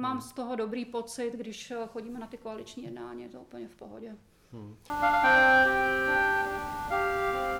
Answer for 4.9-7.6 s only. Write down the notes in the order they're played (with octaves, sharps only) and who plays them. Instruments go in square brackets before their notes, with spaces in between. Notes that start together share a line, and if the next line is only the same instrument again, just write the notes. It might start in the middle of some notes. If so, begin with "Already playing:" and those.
Already playing: [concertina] D4
F5
F5
C4 G5
G4
D4
D4
G4 F5
C4